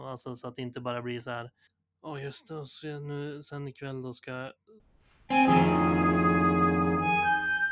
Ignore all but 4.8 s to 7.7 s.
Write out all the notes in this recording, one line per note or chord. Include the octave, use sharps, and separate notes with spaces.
C4 G#5
F2 D#3 G#4
G#5
G6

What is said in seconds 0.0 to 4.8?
Och, alltså, så att det inte bara blir så här. Ja just det, så nu, sen ikväll då, ska, jag-